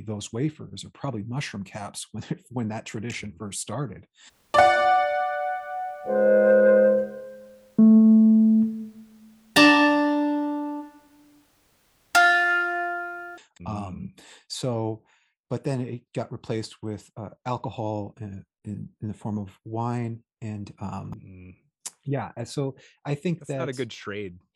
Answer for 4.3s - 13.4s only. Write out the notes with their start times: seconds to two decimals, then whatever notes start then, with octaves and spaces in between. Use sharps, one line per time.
4.54 D5 F#5
6.06 C#2 G#3 C5
7.79 A3
9.56 D4 A5 A#5
12.15 F4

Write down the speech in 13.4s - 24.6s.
Mm. Um, so, but then it got replaced with uh, alcohol in, in, in, the form of wine and um, mm. yeah. So I think that's, that's not a good trade.